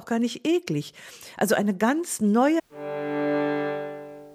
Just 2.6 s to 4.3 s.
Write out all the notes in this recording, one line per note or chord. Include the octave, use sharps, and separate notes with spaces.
D3 G3 D4